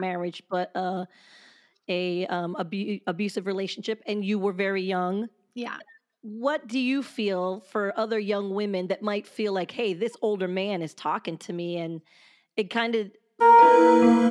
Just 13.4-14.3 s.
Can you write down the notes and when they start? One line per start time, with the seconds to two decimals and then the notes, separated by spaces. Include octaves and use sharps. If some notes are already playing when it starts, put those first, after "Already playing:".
Already playing: A#3 A#4
13.59 E4 B4
14.02 A#3